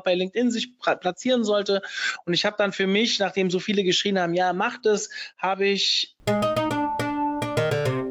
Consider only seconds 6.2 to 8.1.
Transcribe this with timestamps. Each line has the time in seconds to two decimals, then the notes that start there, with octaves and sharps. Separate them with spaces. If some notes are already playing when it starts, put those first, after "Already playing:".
6.27 G#3
6.42 D#4
6.56 D#4
6.71 D4
6.99 D4
7.42 D4
7.57 D#3
7.71 D3
7.85 C3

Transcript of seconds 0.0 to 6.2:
bei LinkedIn sich platzieren sollte. Und ich habe dann für mich, nachdem so viele geschrien haben, ja, macht es, habe ich